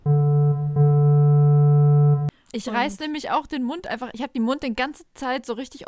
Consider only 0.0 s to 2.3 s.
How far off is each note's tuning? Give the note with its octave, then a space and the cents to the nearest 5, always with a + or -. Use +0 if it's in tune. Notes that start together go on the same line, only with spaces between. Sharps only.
D3 -10
D3 -10